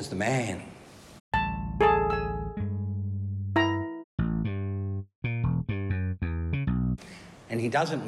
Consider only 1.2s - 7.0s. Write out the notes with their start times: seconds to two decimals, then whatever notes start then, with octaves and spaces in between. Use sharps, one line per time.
1.34 A1 D2 G3 A5
1.81 G#4 A4 A5
2.10 G#5 E6
2.57 G2 G#3
3.56 E4 A#5
4.19 A1
4.45 G2
5.24 A#2
5.43 E1
5.69 G2
5.90 F#2
6.22 E2
6.53 C#3
6.67 B1